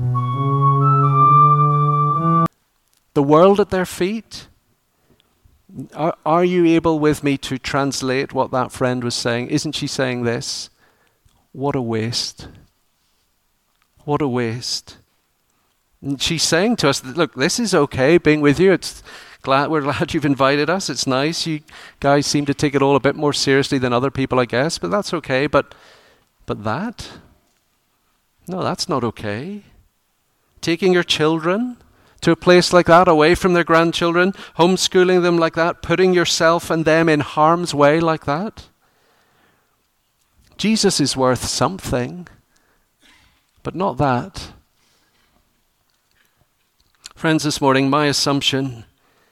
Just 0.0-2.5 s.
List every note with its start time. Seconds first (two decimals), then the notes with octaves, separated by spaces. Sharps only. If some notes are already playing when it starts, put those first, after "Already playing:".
Already playing: B2
0.15 C#6
0.38 C#3
0.81 E6
1.03 D6
1.25 D3
1.69 D6
1.91 D6
2.13 E3 D6